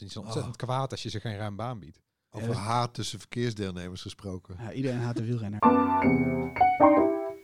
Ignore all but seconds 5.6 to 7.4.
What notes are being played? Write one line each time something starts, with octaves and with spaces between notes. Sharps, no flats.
F#2 B3 A5 D6
E2 C3 C#7
F#5 C#7
D4 D#4 D5 G5 A#5 C6
E4 G4